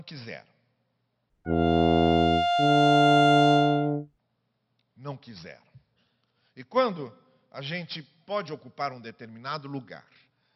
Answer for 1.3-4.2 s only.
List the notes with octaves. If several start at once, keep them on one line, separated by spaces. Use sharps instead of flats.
E2 F5
D3